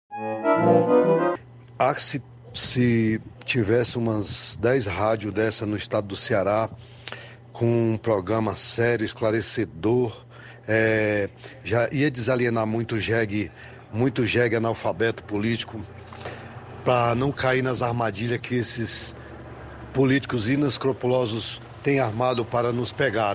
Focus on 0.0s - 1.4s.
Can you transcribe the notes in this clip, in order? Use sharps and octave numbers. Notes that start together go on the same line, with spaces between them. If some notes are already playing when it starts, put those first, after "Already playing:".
A2 G#5
D4 E4 A#4 E5
G2 A#2 F3
B3 D4 D#4 F4 B4
E3 G3 B4
C#4 D#4 F4 C5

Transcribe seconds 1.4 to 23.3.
Ah, se, se tivesse umas 10 rádios dessa no estado do Ceará, com um programa sério, esclarecedor, é, já ia desalienar muito jegue, muito jegue analfabeto político, para não cair nas armadilhas que esses políticos inescrupulosos tem armado para nos pegar,